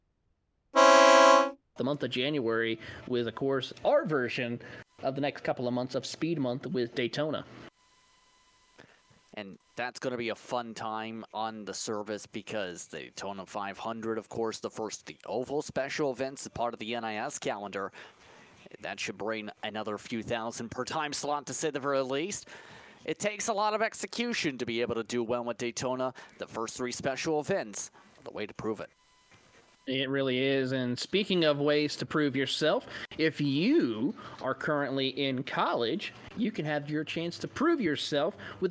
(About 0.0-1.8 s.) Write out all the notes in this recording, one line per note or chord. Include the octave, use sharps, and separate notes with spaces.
C4 C#4 E4